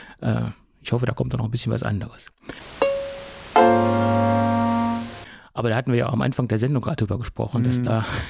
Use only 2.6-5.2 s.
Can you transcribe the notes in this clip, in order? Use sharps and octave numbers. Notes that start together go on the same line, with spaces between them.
C#5
G#2 A#3 C#4 F4 A4 C5